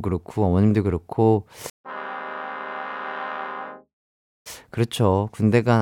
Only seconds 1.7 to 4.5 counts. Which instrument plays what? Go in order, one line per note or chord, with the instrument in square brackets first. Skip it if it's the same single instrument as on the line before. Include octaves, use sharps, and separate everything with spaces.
[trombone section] D#2 G3 G#3 C4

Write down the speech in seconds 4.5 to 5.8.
그렇죠. 군대 간